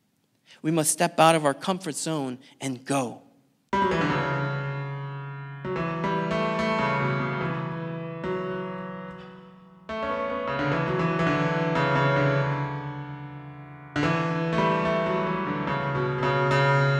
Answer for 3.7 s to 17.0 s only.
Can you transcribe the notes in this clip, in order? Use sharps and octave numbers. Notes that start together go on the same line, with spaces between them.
G3
F#3
E3
D3
C#3
F#3
E3
G3
A3
A3
C#3
B2
C#3
F#3
E3
F#3
A3
C#4
B3
B3
C#3
D3
E3
F#3
E3
E3
D3
C#3
C#3
D3
D3
E3
A3
G3
A3
F#3
E3
D3
C#3
B2
B2
C#3
C#3